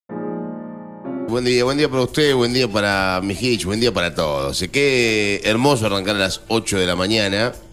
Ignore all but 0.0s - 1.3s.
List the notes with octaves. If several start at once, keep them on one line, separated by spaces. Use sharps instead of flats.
A#2 F3 G#3 D#4 G#4
C3 G3 C#4 F4